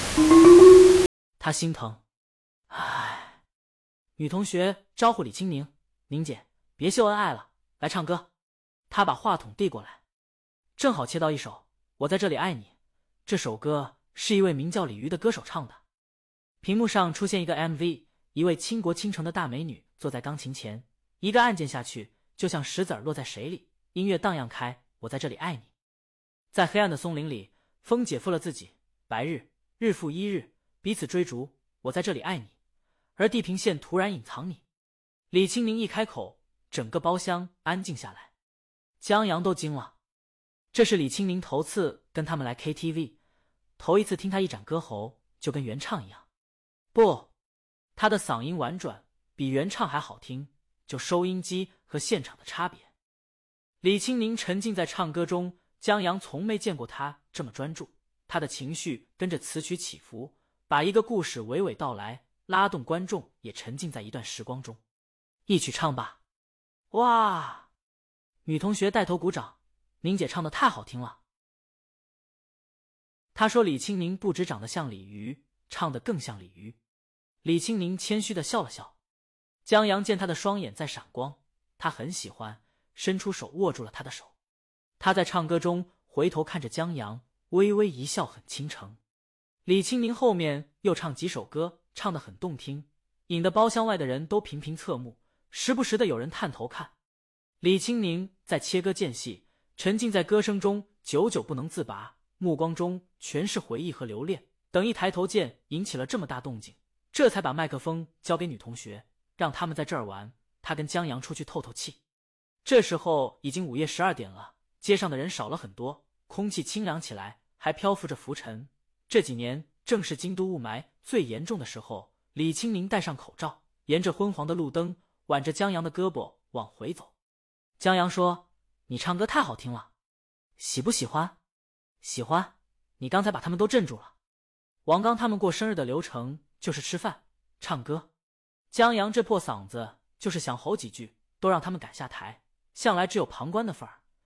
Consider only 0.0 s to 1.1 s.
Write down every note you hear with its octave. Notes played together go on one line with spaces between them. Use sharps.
D#4
E4
F4
F#4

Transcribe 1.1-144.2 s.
他心疼。唉，女同学招呼李青宁：“宁姐，别秀恩爱了，来唱歌。”他把话筒递过来，正好切到一首《我在这里爱你》。这首歌是一位名叫李鱼的歌手唱的。屏幕上出现一个 MV，一位倾国倾城的大美女坐在钢琴前，一个按键下去，就像石子儿落在水里，音乐荡漾开。我在这里爱你，在黑暗的松林里，风解负了自己，白日日复一日，彼此追逐。我在这里爱你，而地平线突然隐藏你。李青宁一开口，整个包厢安静下来，江阳都惊了。这是李青宁头次跟他们来 KTV，头一次听他一展歌喉，就跟原唱一样。不，他的嗓音婉转，比原唱还好听。就收音机和现场的差别。李青宁沉浸在唱歌中，江阳从没见过他这么专注。他的情绪跟着词曲起伏，把一个故事娓娓道来，拉动观众也沉浸在一段时光中。一曲唱罢，哇！女同学带头鼓掌。宁姐唱的太好听了。他说：“李青宁不止长得像鲤鱼，唱的更像鲤鱼。”李青宁谦虚的笑了笑，江阳见他的双眼在闪光，他很喜欢，伸出手握住了他的手。他在唱歌中回头看着江阳，微微一笑，很倾城。李青宁后面又唱几首歌，唱的很动听，引得包厢外的人都频频侧目，时不时的有人探头看。李青宁在切割间隙，沉浸在歌声中，久久不能自拔，目光中全是回忆和留恋。等一抬头见，引起了这么大动静。这才把麦克风交给女同学，让他们在这儿玩。他跟江阳出去透透气。这时候已经午夜十二点了，街上的人少了很多，空气清凉起来，还漂浮着浮尘。这几年正是京都雾霾最严重的时候。李青宁戴上口罩，沿着昏黄的路灯，挽着江阳的胳膊往回走。江阳说：“你唱歌太好听了，喜不喜欢？喜欢。你刚才把他们都镇住了。王刚他们过生日的流程。”就是吃饭、唱歌，江阳这破嗓子就是想吼几句，都让他们赶下台。向来只有旁观的份儿，